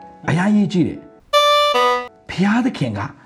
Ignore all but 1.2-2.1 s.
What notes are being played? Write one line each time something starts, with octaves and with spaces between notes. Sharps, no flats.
D5
B3